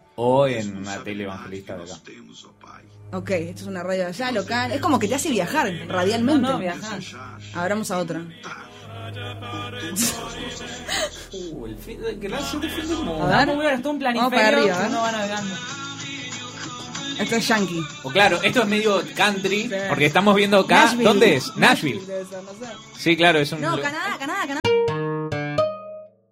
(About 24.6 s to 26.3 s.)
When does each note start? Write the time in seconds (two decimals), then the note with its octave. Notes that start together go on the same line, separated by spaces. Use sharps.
24.65 A#4
24.88 D#3
25.32 D3
25.58 D#5